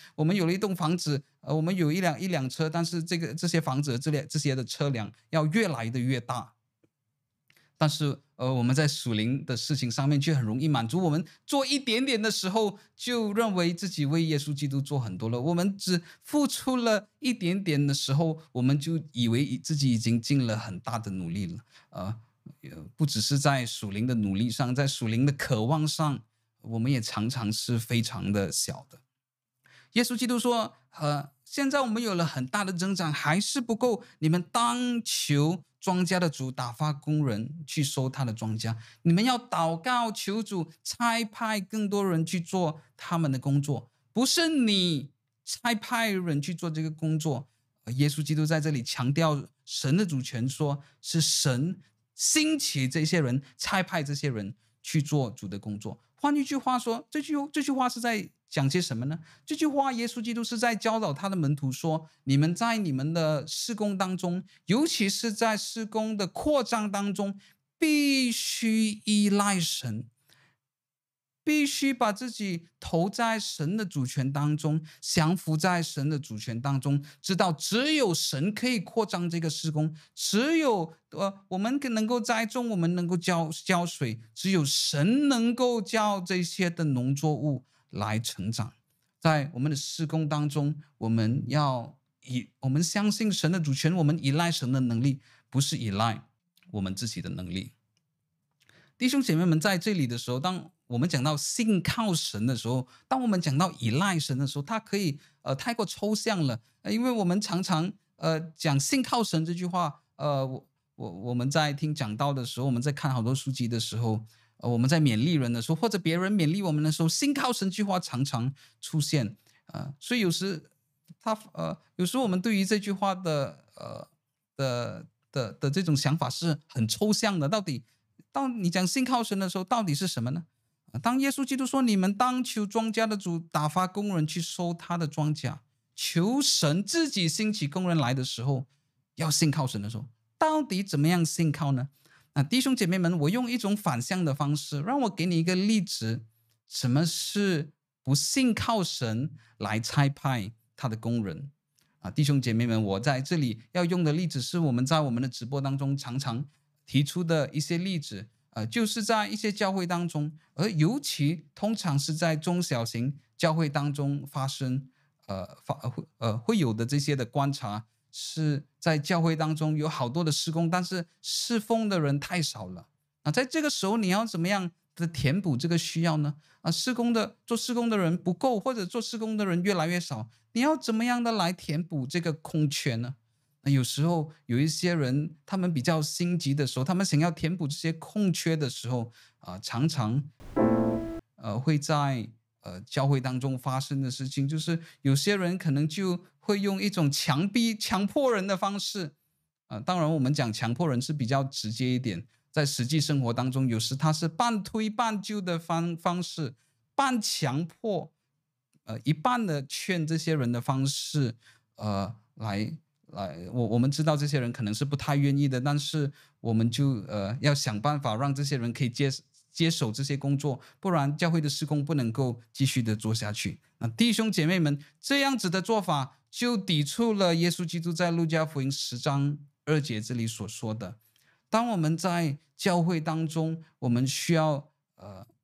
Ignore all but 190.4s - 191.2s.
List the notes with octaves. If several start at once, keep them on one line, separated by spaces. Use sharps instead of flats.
A#2 A3 C4 E4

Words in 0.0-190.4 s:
我们有了一栋房子，呃，我们有一辆一辆车，但是这个这些房子这辆这些的车辆要越来的越大。但是，呃，我们在属灵的事情上面却很容易满足。我们做一点点的时候，就认为自己为耶稣基督做很多了。我们只付出了一点点的时候，我们就以为自己已经尽了很大的努力了。呃，不只是在属灵的努力上，在属灵的渴望上，我们也常常是非常的小的。耶稣基督说：“呃，现在我们有了很大的增长，还是不够。你们当求。”庄稼的主打发工人去收他的庄稼，你们要祷告求主差派更多人去做他们的工作，不是你差派人去做这个工作。耶稣基督在这里强调神的主权，说是神兴起这些人，差派这些人去做主的工作。换一句话说，这句这句话是在。讲些什么呢？这句话，耶稣基督是在教导他的门徒说：你们在你们的施工当中，尤其是在施工的扩张当中，必须依赖神。必须把自己投在神的主权当中，降服在神的主权当中，知道只有神可以扩张这个施工，只有呃我们能够栽种，我们能够浇浇水，只有神能够叫这些的农作物来成长。在我们的事工当中，我们要以我们相信神的主权，我们依赖神的能力，不是依赖我们自己的能力。弟兄姐妹们，在这里的时候，当我们讲到信靠神的时候，当我们讲到依赖神的时候，它可以呃太过抽象了，因为我们常常呃讲信靠神这句话，呃我我我们在听讲道的时候，我们在看好多书籍的时候，呃我们在勉励人的时候，或者别人勉励我们的时候，信靠神这句话常常出现，呃所以有时他呃有时候我们对于这句话的呃的的的，这种想法是很抽象的，到底。当你讲信靠神的时候，到底是什么呢？当耶稣基督说：“你们当求庄稼的主打发工人去收他的庄稼，求神自己兴起工人来的时候，要信靠神的时候，到底怎么样信靠呢？”那弟兄姐妹们，我用一种反向的方式，让我给你一个例子：什么是不信靠神来差派他的工人？啊，弟兄姐妹们，我在这里要用的例子是我们在我们的直播当中常常。提出的一些例子，呃，就是在一些教会当中，而尤其通常是在中小型教会当中发生，呃，发会呃会有的这些的观察，是在教会当中有好多的施工，但是侍奉的人太少了。啊，在这个时候你要怎么样的填补这个需要呢？啊，施工的做施工的人不够，或者做施工的人越来越少，你要怎么样的来填补这个空缺呢？那有时候有一些人，他们比较心急的时候，他们想要填补这些空缺的时候，啊、常常